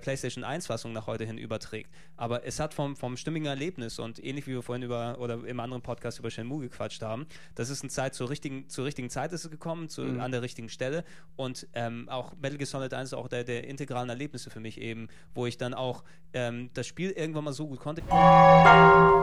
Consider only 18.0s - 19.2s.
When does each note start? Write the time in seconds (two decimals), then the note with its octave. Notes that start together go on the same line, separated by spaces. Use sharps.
18.11 E3 C#5 F#5 G5 B5
18.65 G4 F5 A#5 C6